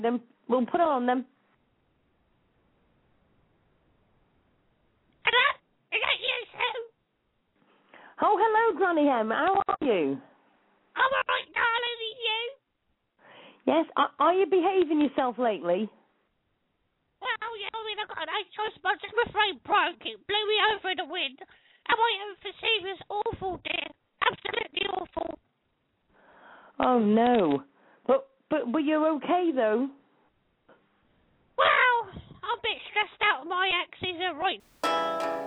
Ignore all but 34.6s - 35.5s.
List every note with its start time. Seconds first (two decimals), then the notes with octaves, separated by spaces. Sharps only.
34.84 C#3 E3 G3 E4
35.20 C#3 E3 G3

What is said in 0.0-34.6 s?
then. We'll put her on, then. Hello? Is that you, Sue? Oh, hello, Granny M. How are you? I'm alright, darling, and you? Yes, are, are you behaving yourself lately? Well, yeah, I mean, I got an HS but my frame broke. It blew me over in the wind. And my emphysema was awful, dear. Absolutely awful. Oh no. But but but you're okay though. Well, I'm a bit stressed out. My ex is a right